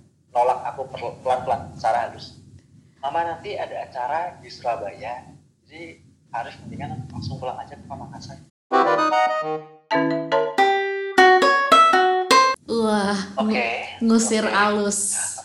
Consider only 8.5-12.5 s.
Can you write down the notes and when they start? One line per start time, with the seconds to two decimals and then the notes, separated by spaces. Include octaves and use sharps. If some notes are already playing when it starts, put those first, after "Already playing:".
8.72 C4 E4 F#4 G4 B4
8.85 D#3 F4 B4 D5
8.98 D#4 D#6 F#6
9.12 D#5 F#5 A#5
9.29 D#5
9.42 D#3
9.91 D#3 C#4 E4 E5 A5
10.11 E5
10.32 A#4 C#5 E5 A5 A#5 C6
10.58 G4
11.18 F#4
11.42 C#5
11.72 E5
11.93 F#4
12.31 C5